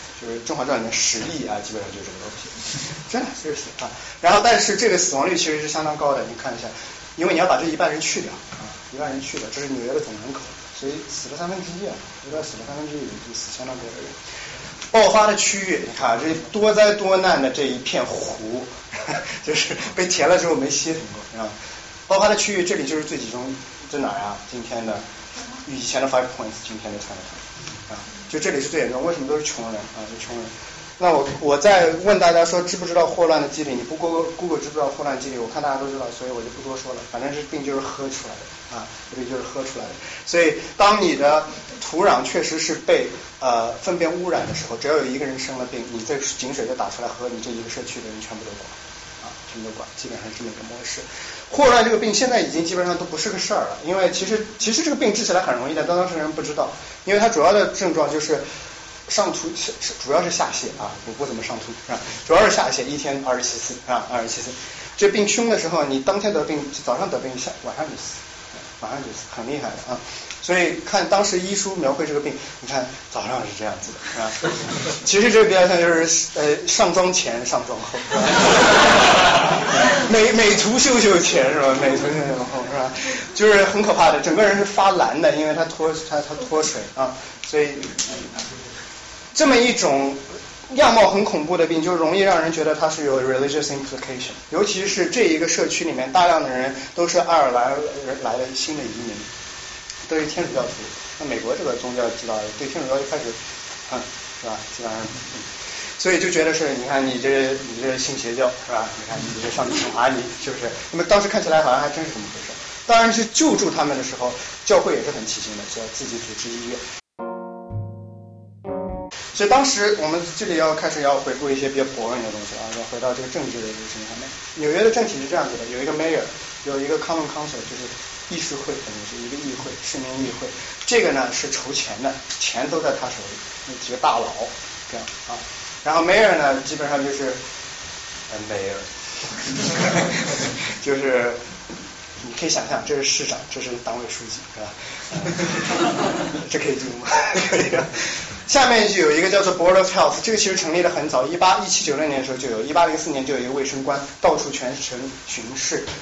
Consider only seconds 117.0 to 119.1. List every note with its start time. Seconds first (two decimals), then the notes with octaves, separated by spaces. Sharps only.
117.19 F#3 A#3 F4
117.70 G#2 E3
118.65 F#2 F#3 G3
118.89 G2 F#3 D4